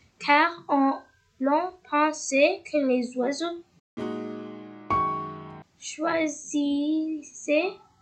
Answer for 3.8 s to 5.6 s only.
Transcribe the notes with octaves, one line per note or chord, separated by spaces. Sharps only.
A#2 G#3 D#4 F#4
F#2 D#3 G#3 F#4 C#6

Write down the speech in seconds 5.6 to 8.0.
choisissaient